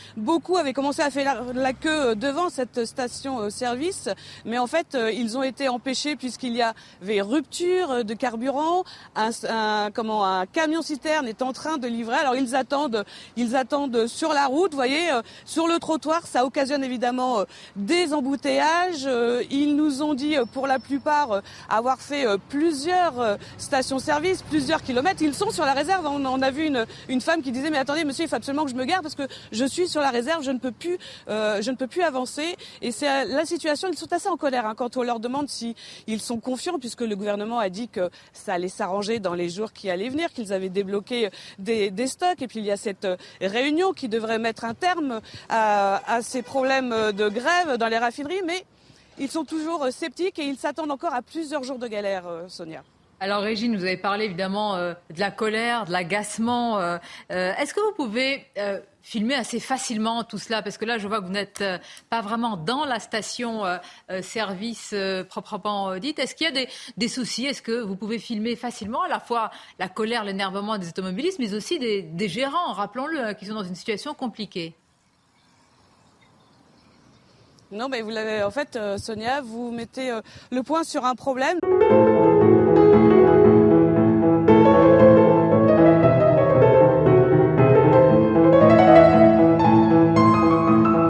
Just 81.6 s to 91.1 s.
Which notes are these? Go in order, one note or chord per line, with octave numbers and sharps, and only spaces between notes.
F#4
G#4
A4
A2 C5
A4
E3
G#4
A2 F#4
G#4
E3
G#4
A2 G#4
F#4
E3
G#4
A2
E3
A2
E3
A2 A4
C#5
E3
C5
A2 C5
A4
E3
A2 C#5
D#5
E3
E5
C3 E5
D#5
D#3
C#5
C5
C3
A4
C5
D#3
C3 F#4
D#3
C3 G#4
A4
D#3
C5
A2
E3
C5
C#5
A2 D#5
E5
F#5
E3 D#5
E5
A2
E3
A5
A2 G#5
E3
A2 C6
D#6
E3
C#6
A2 D#6
E6
E3